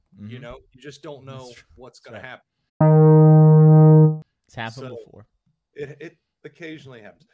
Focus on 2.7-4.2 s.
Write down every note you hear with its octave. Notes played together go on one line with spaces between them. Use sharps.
D#3